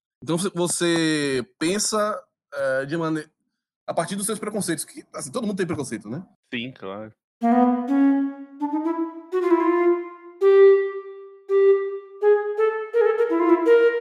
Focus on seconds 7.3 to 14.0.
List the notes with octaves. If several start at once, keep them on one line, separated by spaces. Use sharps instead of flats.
A#3
B3
C#4
D4
D#4
E4
F#4
F4
E4
F4
G4
G4
G#4
A4
A#4
G#4
A4
A#4
E4
F4
E4
A#4